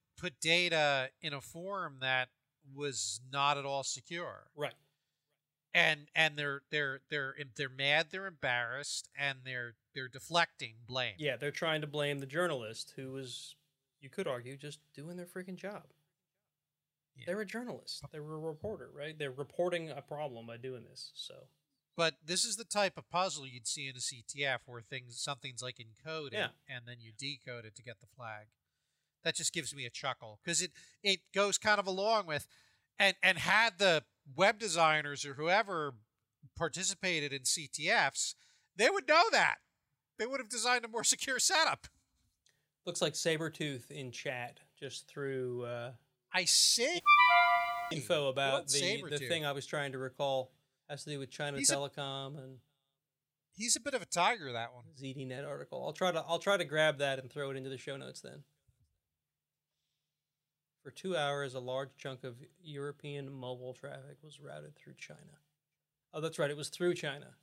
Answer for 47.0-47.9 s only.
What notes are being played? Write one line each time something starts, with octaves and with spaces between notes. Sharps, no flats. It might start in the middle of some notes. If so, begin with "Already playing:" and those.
D6
B5
F5